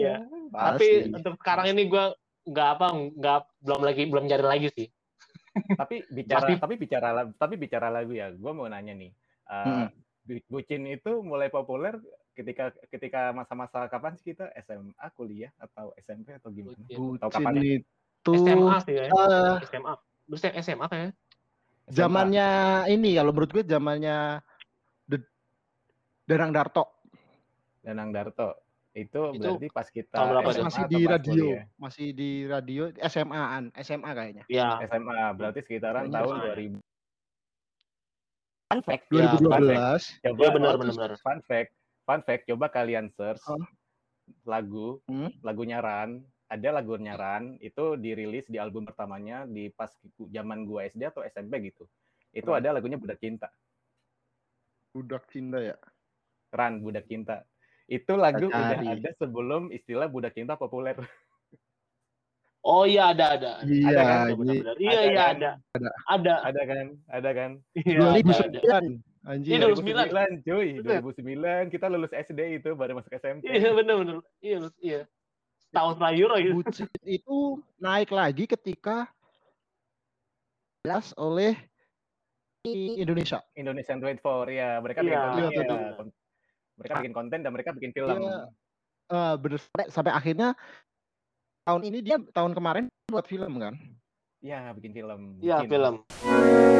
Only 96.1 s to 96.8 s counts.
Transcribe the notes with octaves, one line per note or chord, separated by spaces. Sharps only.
B2 A#3 C#4 B4